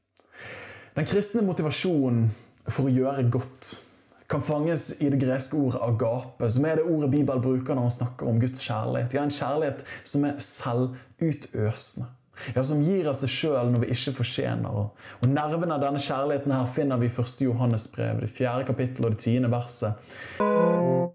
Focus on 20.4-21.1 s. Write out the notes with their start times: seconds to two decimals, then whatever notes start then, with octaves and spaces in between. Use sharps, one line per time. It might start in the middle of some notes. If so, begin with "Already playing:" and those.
Already playing: G#3 B4
20.55 F3
20.80 C3